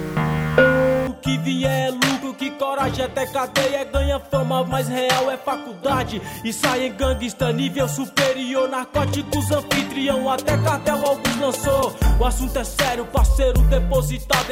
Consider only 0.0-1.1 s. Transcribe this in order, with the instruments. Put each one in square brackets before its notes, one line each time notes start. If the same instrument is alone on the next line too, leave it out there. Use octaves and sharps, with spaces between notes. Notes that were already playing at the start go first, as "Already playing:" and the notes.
Already playing: [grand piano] D#3 F#3
D#2
[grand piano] C4 [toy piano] C5